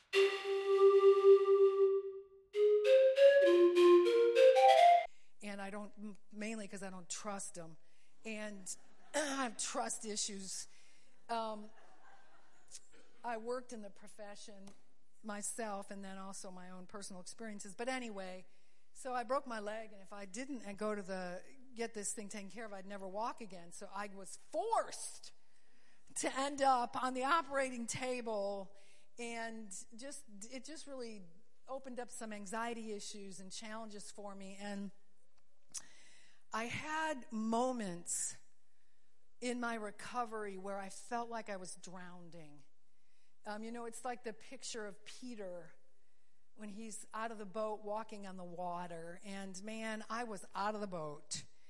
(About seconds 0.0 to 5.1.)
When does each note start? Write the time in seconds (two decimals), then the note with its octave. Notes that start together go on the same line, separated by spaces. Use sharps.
0.14 G4
2.54 G#4
2.85 C5
3.16 C#5
3.41 G4
3.45 F4
3.75 F4
4.05 A#4
4.35 C5
4.55 G5
4.68 E5
4.76 F5